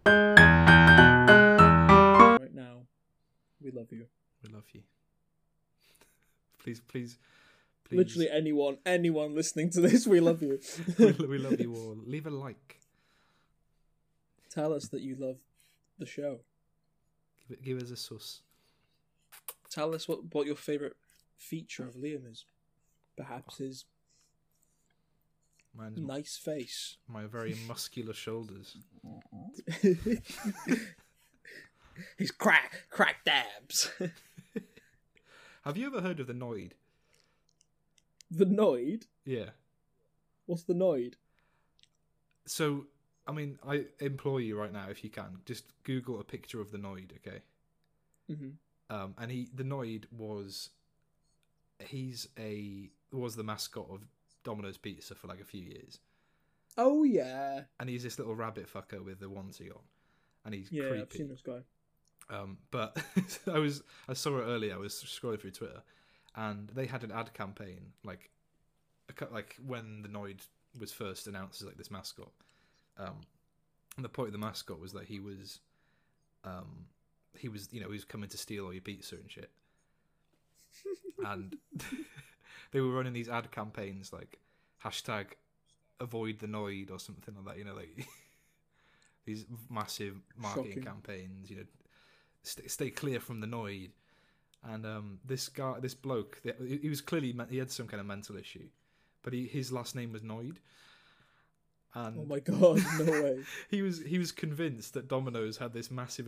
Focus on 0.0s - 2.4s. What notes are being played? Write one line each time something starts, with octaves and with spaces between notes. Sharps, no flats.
G#3 G6
E2 G#6
E2 G6
G6
B2 F#6
G#3 F#6
E2 E6
G3 D6
C6
A#3 C#6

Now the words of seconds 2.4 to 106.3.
right now, we love you. We love you. Please, please, please. Literally anyone, anyone listening to this, we love you. we, we love you all. Leave a like. Tell us that you love the show. Give, it, give us a sus. Tell us what what your favorite feature of Liam is. Perhaps his Mine's nice face. my very muscular shoulders. his crack crack dabs. Have you ever heard of the Noid? the Noid. Yeah. What's the Noid? So, I mean, I implore you right now, if you can, just Google a picture of the Noid, okay? Mhm. Um, and he, the Noid was, he's a was the mascot of Domino's Pizza for like a few years, Oh yeah, and he's this little rabbit fucker with the onesie on, and he's yeah. I've creepy. seen this guy. Um, but I was I saw it earlier. I was scrolling through Twitter, and they had an ad campaign like, a like when the Noid was first announced as like this mascot. Um, and the point of the mascot was that he was, um, he was you know he was coming to steal all your pizza and shit. and they were running these ad campaigns like hashtag avoid the Noid or something like that. You know like. These massive marketing Shocking. campaigns, you know, stay, stay clear from the Noid. And um, this guy, this bloke, he he was clearly he had some kind of mental issue, but he, his last name was Noid, and Oh my god, no way. he was he was convinced that Domino's had this massive